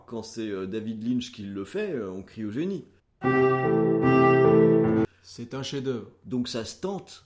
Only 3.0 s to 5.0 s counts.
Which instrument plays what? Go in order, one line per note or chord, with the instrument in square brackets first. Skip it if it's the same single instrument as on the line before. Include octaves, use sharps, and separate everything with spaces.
[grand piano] C3 [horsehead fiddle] G4
[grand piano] E3 A3
[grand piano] C3 [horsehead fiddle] G4
[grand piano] E3 A3
A2